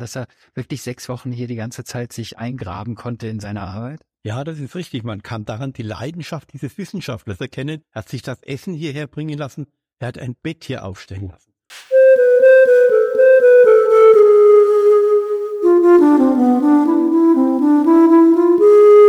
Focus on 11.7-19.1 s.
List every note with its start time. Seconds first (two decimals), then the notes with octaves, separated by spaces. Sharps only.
11.92 C5
12.17 B4
12.41 C5
12.67 B4
12.90 A4
13.16 C5
13.41 B4
13.65 A4
13.89 A4
14.15 G#4
15.63 F4
15.82 F4
16.00 D4
16.19 C4
16.36 B3
16.61 D4
16.87 E4
17.10 E4
17.35 C4
17.60 D4
17.85 E4
18.09 E4
18.35 F4
18.59 G#4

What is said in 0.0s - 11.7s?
dass er wirklich sechs Wochen hier die ganze Zeit sich eingraben konnte in seiner Arbeit? Ja, das ist richtig. Man kann daran die Leidenschaft dieses Wissenschaftlers erkennen. Er hat sich das Essen hierher bringen lassen. Er hat ein Bett hier aufstellen lassen,